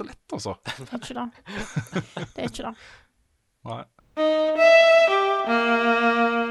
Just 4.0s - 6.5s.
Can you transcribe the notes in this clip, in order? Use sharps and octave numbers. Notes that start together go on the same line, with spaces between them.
D#4
E5
G4
A#3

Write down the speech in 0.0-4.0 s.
lett, altså. Det er ikke det. Det er ikke det. Nei.